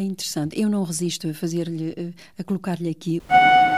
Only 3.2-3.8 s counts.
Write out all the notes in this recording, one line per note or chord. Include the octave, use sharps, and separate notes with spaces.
F#5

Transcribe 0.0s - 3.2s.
interessante. Eu não resisto a fazer-lhe, eh, a colocar-lhe aqui